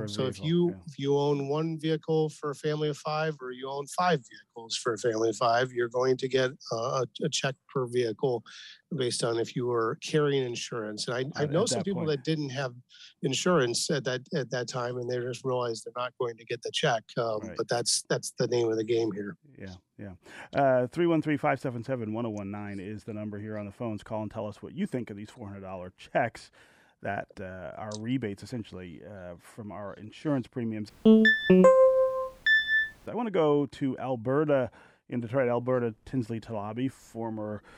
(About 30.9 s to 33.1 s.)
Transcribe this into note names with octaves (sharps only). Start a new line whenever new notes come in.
A3
A6
F#3
C5
A6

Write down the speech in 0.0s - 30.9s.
Per so vehicle. if you yeah. if you own one vehicle for a family of five, or you own five vehicles for a family of five, you're going to get uh, a, a check per vehicle based on if you were carrying insurance. And I, I know some people point. that didn't have insurance at that at that time, and they just realized they're not going to get the check. Um, right. But that's that's the name of the game here. Yeah, yeah. Uh, three one three five seven seven one zero one nine is the number here on the phones. Call and tell us what you think of these four hundred dollar checks that uh, are rebates essentially uh, from our insurance premiums.